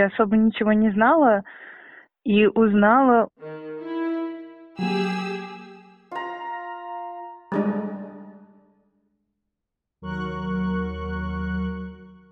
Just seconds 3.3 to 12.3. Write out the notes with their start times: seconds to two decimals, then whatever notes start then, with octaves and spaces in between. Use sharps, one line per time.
3.41 D#3
3.80 E4
4.79 F#3 A#3 G4 G#4 E6
6.11 F4 A#5
7.52 G3 G#3 D4
10.02 D#2 F#3 A#4 C#6 F#6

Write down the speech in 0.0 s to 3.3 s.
особо ничего не знала, и узнала